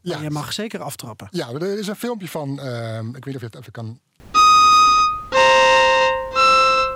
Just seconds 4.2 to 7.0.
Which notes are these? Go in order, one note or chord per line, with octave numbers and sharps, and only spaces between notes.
D#6
C5 A#5
C5 E6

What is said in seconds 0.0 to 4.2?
Ja. Maar je mag zeker aftrappen. Ja, er is een filmpje van, uh, ik weet niet of je het even kan